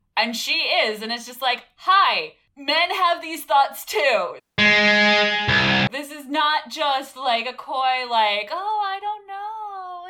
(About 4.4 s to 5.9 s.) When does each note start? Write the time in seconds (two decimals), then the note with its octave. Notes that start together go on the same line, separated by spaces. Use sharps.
4.59 G#3
5.48 C2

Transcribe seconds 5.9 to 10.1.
This is not just like a coy, like, oh, I don't know.